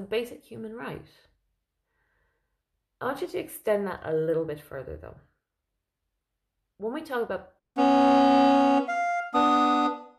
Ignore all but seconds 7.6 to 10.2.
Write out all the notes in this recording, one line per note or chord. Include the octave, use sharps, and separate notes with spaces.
B3 C#4
F5
B3 D4 D#6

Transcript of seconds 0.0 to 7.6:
a basic human right. I want you to extend that a little bit further though. When we talk about